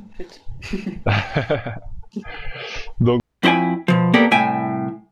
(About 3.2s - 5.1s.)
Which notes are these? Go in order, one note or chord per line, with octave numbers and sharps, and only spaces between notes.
F2 E4 C5 G5 G#5
B2 F3
A#3 B3 G4 A4 A#4 D5
C2 A2 E5 G5 G#5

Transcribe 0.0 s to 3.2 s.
en fait. Donc